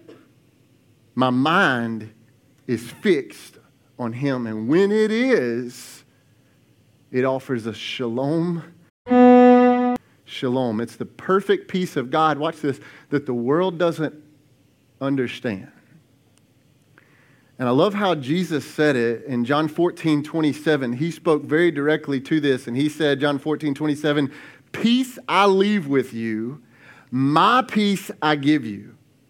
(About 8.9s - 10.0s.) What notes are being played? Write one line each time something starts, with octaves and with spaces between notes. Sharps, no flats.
B3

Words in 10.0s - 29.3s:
shalom. It's the perfect peace of God, watch this, that the world doesn't understand. And I love how Jesus said it in John 14, 27. He spoke very directly to this, and he said, John 14, 27, Peace I leave with you, my peace I give you.